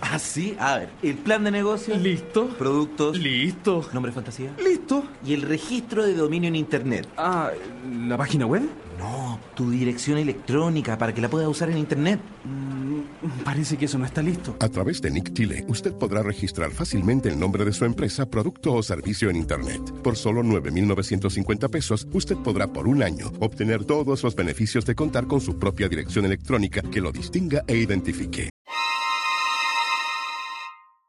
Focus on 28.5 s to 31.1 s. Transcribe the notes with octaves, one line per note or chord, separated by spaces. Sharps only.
A#5 C6 D#6 E6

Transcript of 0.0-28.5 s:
Ah, sí. A ver, el plan de negocio. Listo. Productos. Listo. Nombre fantasía. Listo. Y el registro de dominio en internet. Ah, ¿la página web? No, tu dirección electrónica para que la puedas usar en internet. Mm, parece que eso no está listo. A través de Nick Chile, usted podrá registrar fácilmente el nombre de su empresa, producto o servicio en Internet. Por solo 9.950 pesos, usted podrá por un año obtener todos los beneficios de contar con su propia dirección electrónica que lo distinga e identifique.